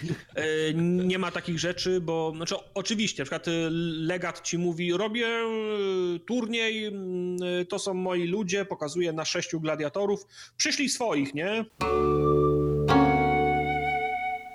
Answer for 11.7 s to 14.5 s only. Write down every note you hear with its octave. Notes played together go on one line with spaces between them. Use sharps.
D2 F#3 A4 D6
A#3 C4 C#4 F#5